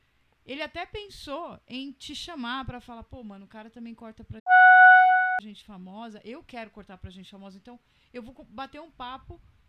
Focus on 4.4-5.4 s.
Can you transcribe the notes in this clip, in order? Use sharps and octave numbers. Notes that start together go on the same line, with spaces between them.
F#5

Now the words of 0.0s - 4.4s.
Ele até pensou em te chamar pra falar, pô, mano, o cara também corta pra